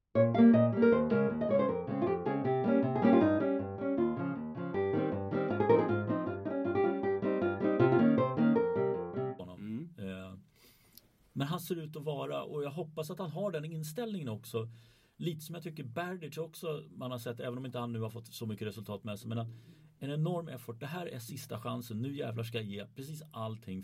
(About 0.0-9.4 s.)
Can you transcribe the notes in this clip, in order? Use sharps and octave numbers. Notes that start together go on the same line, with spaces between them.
A#2 C#5
G3 A#3 F5
A#2 D#5
G3 A#3
A#4
D#2 C5
C#3 G#3 A#4
D#2
D#5
C#3 G#3 C#5
C5
F2 A#4
C#3 G#3 C4
F4
F2 G4
C#3 G#3 C4 G#4
C3 G4
G3 A#3 C#4
C3
G#4
G3 A#3 C#4 G4
F4
G2 D#4
G3 C#4
G2
G3 C#4
D#2 F4
C#3 F3
D#2
C#3 F3
G2 G4
D#3 G3 C4
G2
D#3 G3 C4
G#2 F4
G#4
F3 C4 D#4 A#4
G#4
G#2 F4
F3 C4 D#4
G2 F4
G3 C#4 D#4
G2 F4
G4
G3 C#4 F4
G2 G4
G3 C4 D#4
G2 F4
G3 C4 D#4
C3 F4
F4
D#3 A#3 C#4
C3 C5
D#3 A#3 C#4
F2 A#4
C3 G3
F2
C3 G3